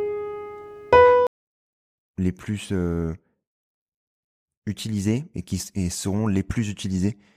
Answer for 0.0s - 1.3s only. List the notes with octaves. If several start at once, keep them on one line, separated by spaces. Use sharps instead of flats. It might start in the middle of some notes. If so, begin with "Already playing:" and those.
Already playing: G#4
B4